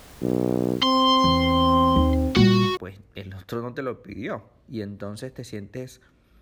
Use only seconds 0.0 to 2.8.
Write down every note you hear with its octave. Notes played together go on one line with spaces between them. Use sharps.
B1
C4 C6
E2
D#2
A#2 G3 F#4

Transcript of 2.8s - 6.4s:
pues el otro no te lo pidió y entonces te sientes,